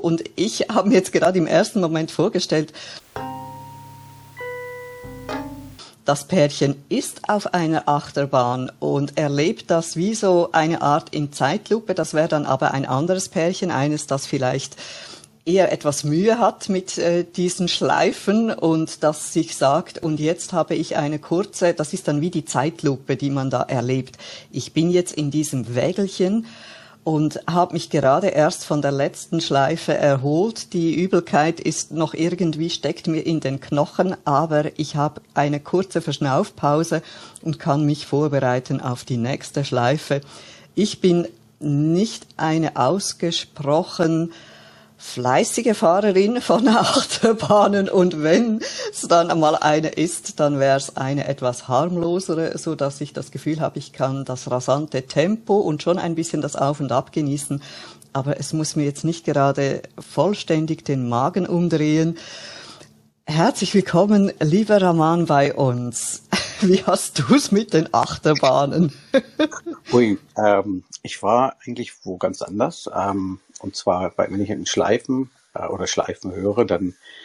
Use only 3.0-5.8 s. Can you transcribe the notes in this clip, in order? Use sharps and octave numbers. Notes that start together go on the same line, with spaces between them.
G#2 C#3 C4 A#5
B4 B5 B6
G1 C3
C#4 D4 D#5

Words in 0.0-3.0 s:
Und ich habe mir jetzt gerade im ersten Moment vorgestellt,